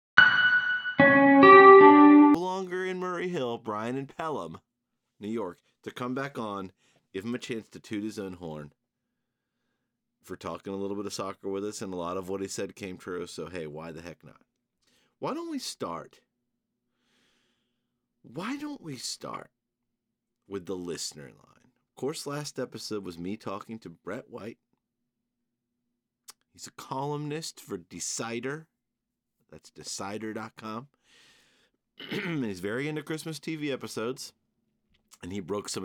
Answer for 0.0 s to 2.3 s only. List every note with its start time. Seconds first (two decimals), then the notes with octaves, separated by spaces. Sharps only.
0.18 F#6
1.00 C#4
1.43 G4
1.81 D4